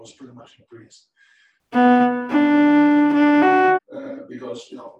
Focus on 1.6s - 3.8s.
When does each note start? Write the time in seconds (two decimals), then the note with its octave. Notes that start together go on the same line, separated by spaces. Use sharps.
1.74 B3
2.30 D4
3.14 D4
3.42 F#4